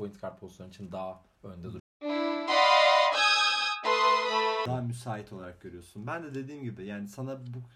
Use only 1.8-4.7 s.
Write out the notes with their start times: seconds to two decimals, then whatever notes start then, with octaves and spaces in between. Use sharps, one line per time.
2.03 D4 E4
2.48 D5 D#5 F5 F#5 B5 C6
3.11 G#5 D#6 E6 G6 G#6
3.84 A3 B4 C6 D#6
4.27 A3 B5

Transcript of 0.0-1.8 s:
point guard pozisyonu için daha önde duruyor.